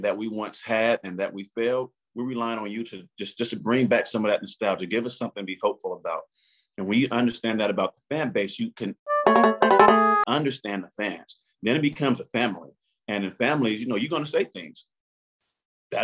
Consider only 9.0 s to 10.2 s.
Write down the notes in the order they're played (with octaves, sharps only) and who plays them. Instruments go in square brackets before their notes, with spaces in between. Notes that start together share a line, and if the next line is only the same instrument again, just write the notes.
[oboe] D5
[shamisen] A3 [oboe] C#5
[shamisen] A#3
A3
[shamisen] A3 [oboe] C5
[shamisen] G3 [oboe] B4
[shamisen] G#3 [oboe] A4
[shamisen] A3 [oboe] G#4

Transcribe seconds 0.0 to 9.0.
that we once had and that we failed. We're relying on you to just, just to bring back some of that nostalgia, give us something to be hopeful about. And when you understand that about the fan base, you can